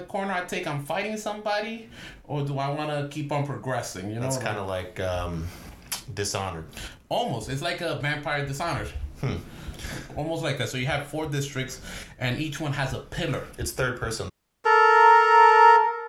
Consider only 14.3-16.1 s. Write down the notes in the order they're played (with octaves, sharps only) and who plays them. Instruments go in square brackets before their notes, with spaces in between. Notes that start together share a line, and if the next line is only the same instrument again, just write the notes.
[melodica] A4 A#4 A#5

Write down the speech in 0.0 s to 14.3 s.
corner I take I'm fighting somebody, or do I want to keep on progressing? You know, That's kind of like um, Dishonored. almost. It's like a Vampire Dishonored. Almost like that. So you have four districts, and each one has a pillar. It's third person